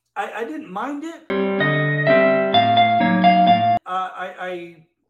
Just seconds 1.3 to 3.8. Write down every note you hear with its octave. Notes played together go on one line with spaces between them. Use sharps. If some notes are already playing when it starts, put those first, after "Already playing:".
Already playing: G3 C4 C#5
D3 D#5
G3 C4 E5
A2 F5
F5
F#3 A#3 D#4 C#5
F5
A2 F5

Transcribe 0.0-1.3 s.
I, I didn't mind it.